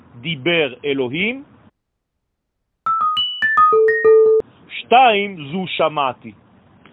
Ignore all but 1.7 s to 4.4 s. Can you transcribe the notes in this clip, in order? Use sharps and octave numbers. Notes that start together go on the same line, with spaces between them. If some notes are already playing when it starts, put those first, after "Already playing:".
E6
D#6
F#7
A6
D#6
A4
A#6
A4
A4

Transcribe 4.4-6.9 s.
Shtaim zu shamati.